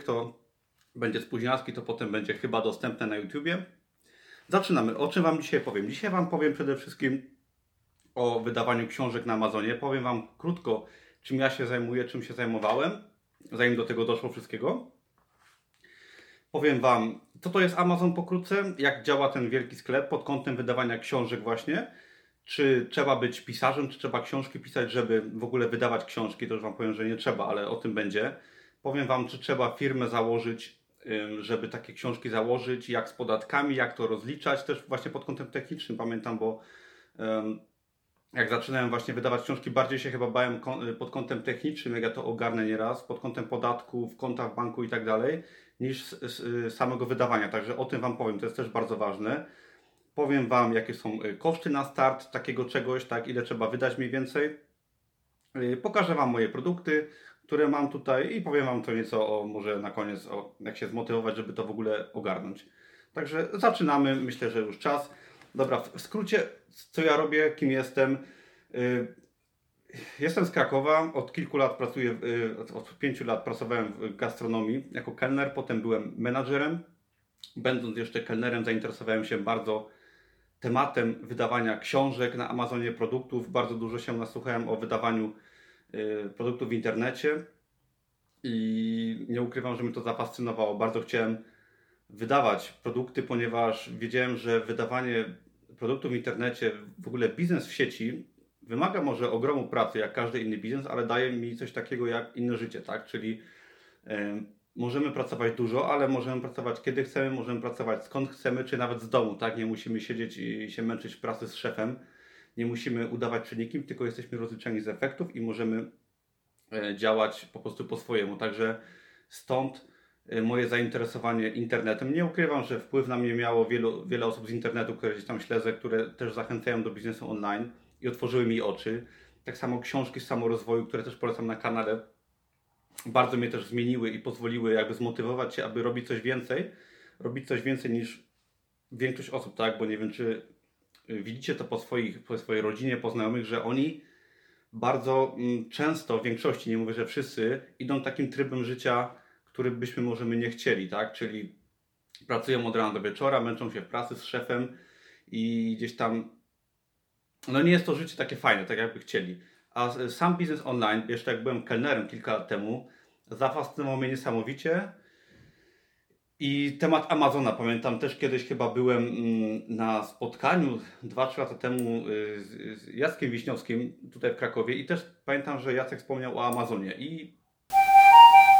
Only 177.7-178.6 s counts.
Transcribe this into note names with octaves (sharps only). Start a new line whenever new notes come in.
G5
G5
A#5
G5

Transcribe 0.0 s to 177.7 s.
Kto będzie spóźnialski, to potem będzie chyba dostępne na YouTubie. Zaczynamy. O czym Wam dzisiaj powiem? Dzisiaj Wam powiem przede wszystkim o wydawaniu książek na Amazonie. Powiem Wam krótko, czym ja się zajmuję, czym się zajmowałem, zanim do tego doszło wszystkiego. Powiem Wam, co to jest Amazon pokrótce, jak działa ten wielki sklep pod kątem wydawania książek właśnie. Czy trzeba być pisarzem, czy trzeba książki pisać, żeby w ogóle wydawać książki, to już Wam powiem, że nie trzeba, ale o tym będzie. Powiem Wam, czy trzeba firmę założyć, żeby takie książki założyć, jak z podatkami, jak to rozliczać, też właśnie pod kątem technicznym, pamiętam, bo jak zaczynałem właśnie wydawać książki, bardziej się chyba bałem pod kątem technicznym, jak ja to ogarnę nieraz, pod kątem podatków, konta w banku i tak dalej, niż samego wydawania. Także o tym Wam powiem, to jest też bardzo ważne. Powiem Wam, jakie są y, koszty na start takiego czegoś, tak, ile trzeba wydać mniej więcej. Y, Pokażę Wam moje produkty, które mam tutaj i powiem Wam to nieco o, może na koniec, o, jak się zmotywować, żeby to w ogóle ogarnąć. Także zaczynamy, myślę, że już czas. Dobra, w skrócie, co ja robię, kim jestem. Y, jestem z Krakowa, od kilku lat pracuję, od pięciu lat pracowałem w gastronomii jako kelner, potem byłem menadżerem. Będąc jeszcze kelnerem zainteresowałem się bardzo tematem wydawania książek na Amazonie, produktów. Bardzo dużo się nasłuchałem o wydawaniu produktów w internecie i nie ukrywam, że mnie to zafascynowało. Bardzo chciałem wydawać produkty, ponieważ wiedziałem, że wydawanie produktów w internecie, w ogóle biznes w sieci wymaga może ogromu pracy, jak każdy inny biznes, ale daje mi coś takiego jak inne życie, tak? Czyli y, możemy pracować dużo, ale możemy pracować kiedy chcemy, możemy pracować skąd chcemy, czy nawet z domu, tak? Nie musimy siedzieć i się męczyć w pracy z szefem, nie musimy udawać przy nikim, tylko jesteśmy rozliczeni z efektów i możemy y, działać po prostu po swojemu. Także stąd moje zainteresowanie internetem. Nie ukrywam, że wpływ na mnie miało wielu, wiele osób z internetu, które gdzieś tam śledzę, które też zachęcają do biznesu online i otworzyły mi oczy. Tak samo książki z samorozwoju, które też polecam na kanale, bardzo mnie też zmieniły i pozwoliły jakby zmotywować się, aby robić coś więcej. Robić coś więcej niż większość osób, tak? Bo nie wiem, czy widzicie to po, swoich, po swojej rodzinie, po znajomych, że oni bardzo mm, często, w większości, nie mówię, że wszyscy, idą takim trybem życia, który byśmy możemy nie chcieli, tak? Czyli pracują od rana do wieczora, męczą się w pracy z szefem i gdzieś tam no nie jest to życie takie fajne, tak jakby chcieli. A sam biznes online, jeszcze jak byłem kelnerem kilka lat temu, zafascynował mnie niesamowicie. I temat Amazona, pamiętam też kiedyś chyba byłem mm, na spotkaniu 2-3 lata temu y, z Jackiem Wiśniowskim tutaj w Krakowie i też pamiętam, że Jacek wspomniał o Amazonie i